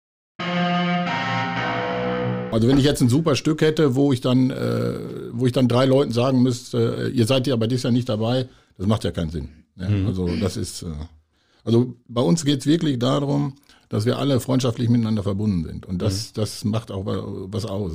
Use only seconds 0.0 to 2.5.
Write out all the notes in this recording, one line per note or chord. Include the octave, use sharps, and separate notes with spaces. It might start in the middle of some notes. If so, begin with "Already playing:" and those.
F3
C4 A#5
B1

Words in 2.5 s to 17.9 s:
Also wenn ich jetzt ein super Stück hätte, wo ich dann, äh, wo ich dann drei Leuten sagen müsste, äh, ihr seid ja bei dieses Jahr nicht dabei, das macht ja keinen Sinn. Ne? Also das ist, äh, also bei uns geht's wirklich darum, dass wir alle freundschaftlich miteinander verbunden sind. Und das, das macht auch wa- was aus.